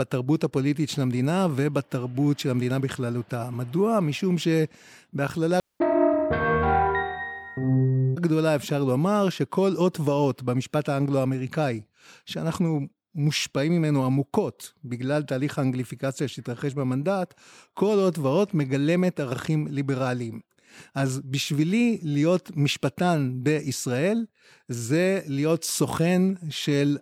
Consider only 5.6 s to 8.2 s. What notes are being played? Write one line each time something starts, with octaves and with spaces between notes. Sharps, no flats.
D4 E4 F4 D#5 E5 A#5
D#2 A#4 F5 C#6 G6
G4 F#5 G5 B5 F6
A#6
C3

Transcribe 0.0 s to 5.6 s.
בתרבות הפוליטית של המדינה ובתרבות של המדינה בכללותה. מדוע? משום שבהכללה